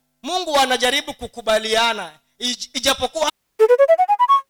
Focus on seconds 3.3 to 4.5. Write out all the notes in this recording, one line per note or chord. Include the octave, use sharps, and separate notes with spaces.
A4
B4
C#5
E5
F#5
G#5
B5
C#6